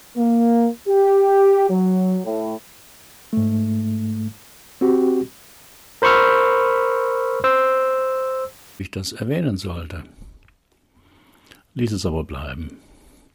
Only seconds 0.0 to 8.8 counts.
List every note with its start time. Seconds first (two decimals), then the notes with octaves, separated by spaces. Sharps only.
0.16 A#3
0.88 G4
1.70 F#3
2.25 A2
3.33 G#2 A3
4.81 C4 F#4 G4
6.02 A#4 C5 B5 C#6 E6 F6
7.44 C5 E6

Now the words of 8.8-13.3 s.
ich das erwähnen sollte. Ließ es aber bleiben.